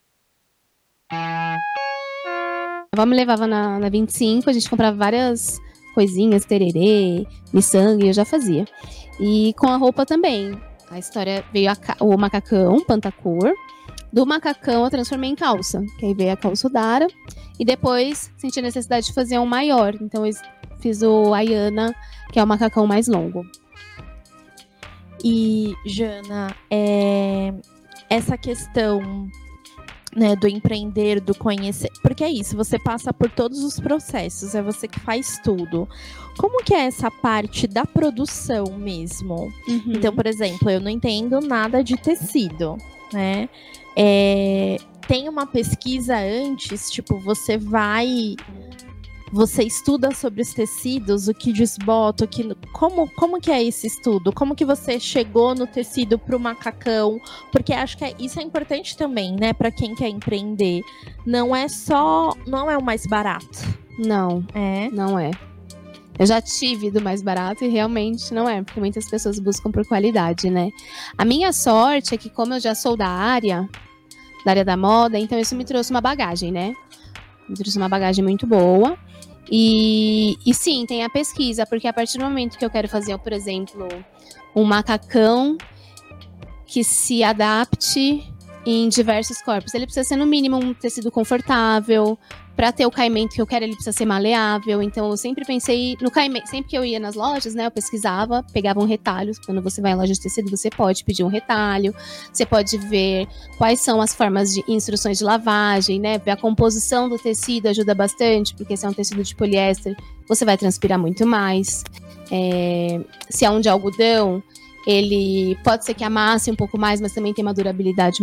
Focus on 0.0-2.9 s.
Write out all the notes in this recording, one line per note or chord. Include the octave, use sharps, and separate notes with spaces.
E3 G#5
C#5
F4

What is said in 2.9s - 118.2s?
avó me levava na, na 25, a gente comprava várias coisinhas, tererê, miçangue, eu já fazia. E com a roupa também. A história veio a, o macacão, pantacor. Do macacão eu transformei em calça, que aí veio a calça Dara. E depois senti a necessidade de fazer um maior. Então eu fiz o Ayana, que é o macacão mais longo. E, Jana, é, essa questão né, do empreender, do conhecer. Porque é isso, você passa por todos os processos, é você que faz tudo. Como que é essa parte da produção mesmo? Uhum. Então, por exemplo, eu não entendo nada de tecido, né? É, tem uma pesquisa antes, tipo, você vai você estuda sobre os tecidos, o que desbota, o que como como que é esse estudo? Como que você chegou no tecido para o macacão? Porque acho que é, isso é importante também, né, para quem quer empreender. Não é só, não é o mais barato. Não, é, não é. Eu já tive do mais barato e realmente não é, porque muitas pessoas buscam por qualidade, né? A minha sorte é que como eu já sou da área, da área da moda, então isso me trouxe uma bagagem, né? Me trouxe uma bagagem muito boa. E, e sim, tem a pesquisa, porque a partir do momento que eu quero fazer, por exemplo, um macacão que se adapte em diversos corpos. Ele precisa ser, no mínimo, um tecido confortável. Para ter o caimento que eu quero, ele precisa ser maleável. Então, eu sempre pensei no caimento. Sempre que eu ia nas lojas, né, eu pesquisava, pegava um retalho. Quando você vai em loja de tecido, você pode pedir um retalho. Você pode ver quais são as formas de instruções de lavagem, né? A composição do tecido ajuda bastante, porque se é um tecido de poliéster, você vai transpirar muito mais. É, se é um de algodão, ele pode ser que amasse um pouco mais, mas também tem uma durabilidade